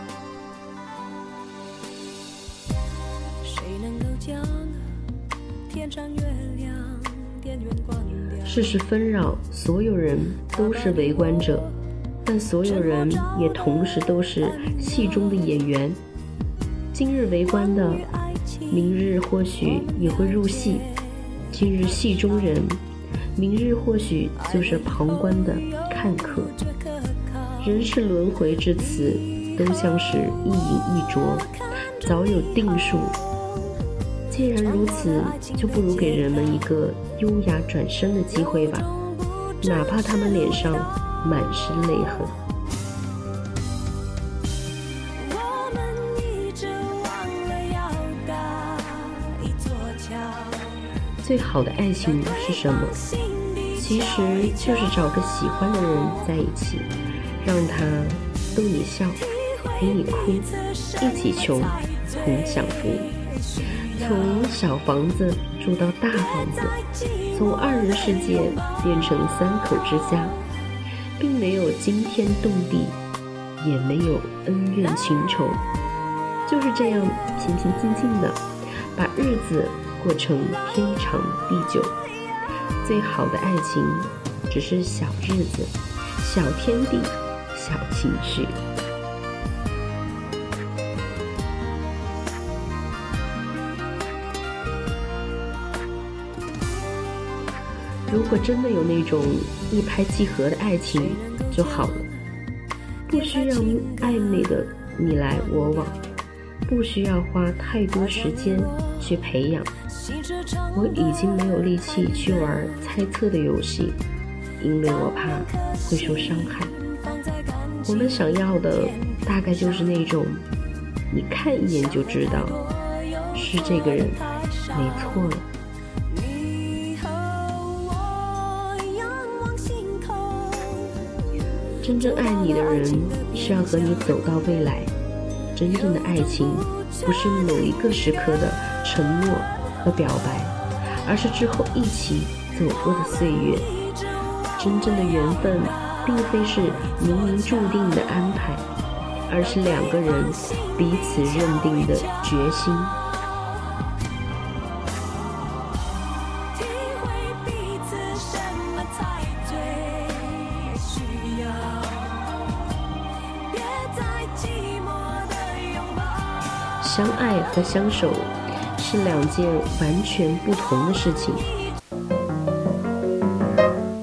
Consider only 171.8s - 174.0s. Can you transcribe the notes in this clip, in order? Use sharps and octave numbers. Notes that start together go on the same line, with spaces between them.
A#1
F#1 C5
D#3
F#2 D5
F#1
A#3
F#3
G2
A1
F#2 C5 D#5
A3